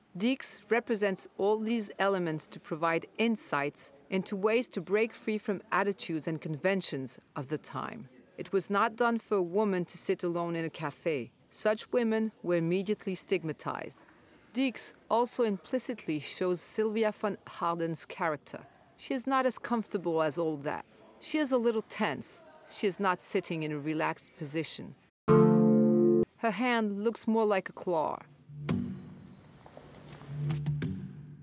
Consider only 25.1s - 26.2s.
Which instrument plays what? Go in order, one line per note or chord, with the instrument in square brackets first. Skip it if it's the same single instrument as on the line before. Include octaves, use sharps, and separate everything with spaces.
[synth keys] D3 F3 A3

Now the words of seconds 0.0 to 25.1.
Dix represents all these elements to provide insights into ways to break free from attitudes and conventions of the time. It was not done for a woman to sit alone in a cafe. Such women were immediately stigmatized. Dix also implicitly shows Sylvia von Harden's character. She is not as comfortable as all that. She is a little tense. She is not sitting in a relaxed position.